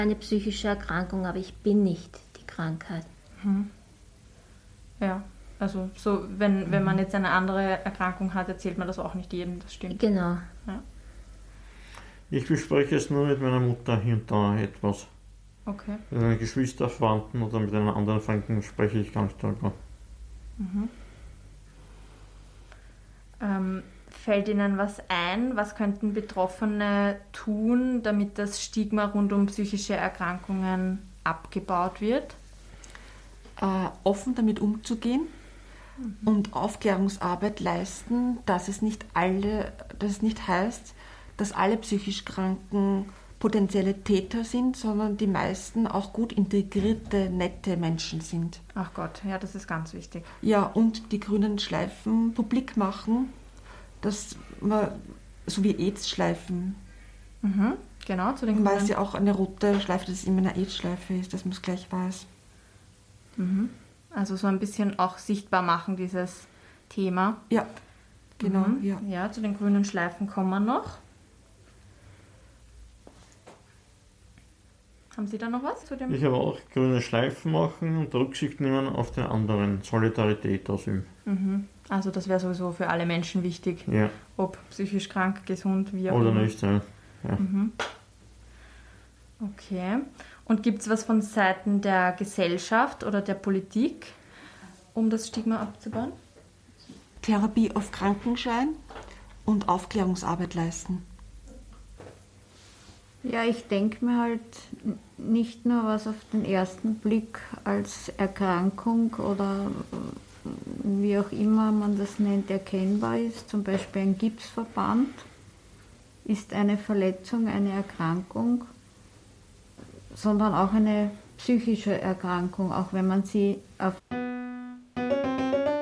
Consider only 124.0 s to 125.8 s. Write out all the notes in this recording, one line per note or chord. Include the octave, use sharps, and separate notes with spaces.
B3
B3
C#4
C4
C4
C#4
D4